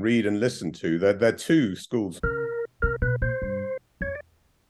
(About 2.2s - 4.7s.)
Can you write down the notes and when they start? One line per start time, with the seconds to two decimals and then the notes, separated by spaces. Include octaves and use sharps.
2.23 C#3 A#4
2.82 C3 A#4
3.02 B2 B4
3.22 A#2 C5
3.42 G2
4.01 F2 C#5
4.15 D5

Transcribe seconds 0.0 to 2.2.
read and listen to, there, there are two schools